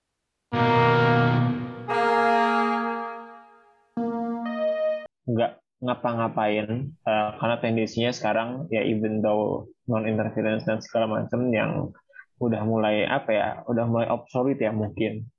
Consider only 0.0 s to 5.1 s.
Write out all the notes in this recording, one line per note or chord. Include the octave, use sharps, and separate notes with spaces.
B2 D#3 A#3
A#3 G#4
A#3
D#5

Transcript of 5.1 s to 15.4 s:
nggak ngapa-ngapain. Uh, karena tendensinya sekarang ya even though non interference dan segala macam yang udah mulai apa ya udah mulai obsolete ya mungkin.